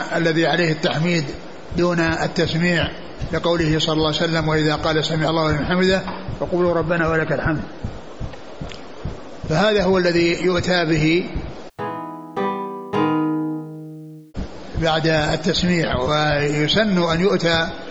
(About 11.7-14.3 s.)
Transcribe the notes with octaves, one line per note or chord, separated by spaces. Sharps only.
E3 G#3 B3 D#4
G3 B3 G4
D#3 G#3 B3 D#4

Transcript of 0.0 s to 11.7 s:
الذي عليه التحميد دون التسميع لقوله صلى الله عليه وسلم وإذا قال سمع الله لمن حمده فقولوا ربنا ولك الحمد. فهذا هو الذي يؤتى به